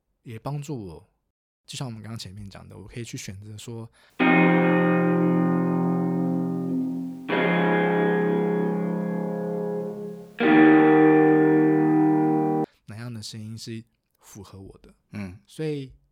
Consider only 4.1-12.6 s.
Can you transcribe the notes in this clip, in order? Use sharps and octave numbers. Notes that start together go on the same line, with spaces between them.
C3 F3 C4 D#4
C#3 F3 G#3
D#3 G3 A#3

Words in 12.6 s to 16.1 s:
哪样的声音是符合我的。嗯，所以